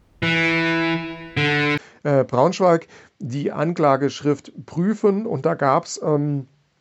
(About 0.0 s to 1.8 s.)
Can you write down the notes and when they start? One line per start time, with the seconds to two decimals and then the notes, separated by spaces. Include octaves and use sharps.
0.23 E3
1.37 D3